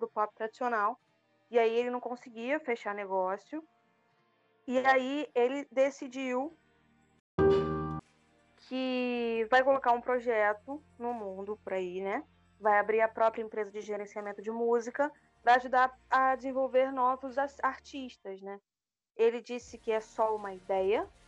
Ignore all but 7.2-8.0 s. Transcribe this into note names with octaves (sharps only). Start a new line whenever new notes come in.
D#2 G4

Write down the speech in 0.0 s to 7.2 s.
do pop tradicional. E aí ele não conseguia fechar negócio. E aí ele decidiu